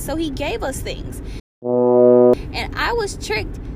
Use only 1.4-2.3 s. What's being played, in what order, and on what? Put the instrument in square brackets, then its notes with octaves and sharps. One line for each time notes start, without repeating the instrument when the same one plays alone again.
[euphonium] B2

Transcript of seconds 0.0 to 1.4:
So He gave us things.